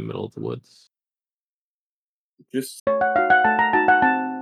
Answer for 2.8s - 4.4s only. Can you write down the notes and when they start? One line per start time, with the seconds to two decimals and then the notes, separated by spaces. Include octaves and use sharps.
2.87 A3 C#5
3.01 F#5
3.16 D#4 F#4 F5
3.30 F#5
3.45 A3 A5
3.59 A#5
3.73 D#4 F#4 A5
3.88 F#5
4.02 C4 A5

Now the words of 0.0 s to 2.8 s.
middle of the woods. Just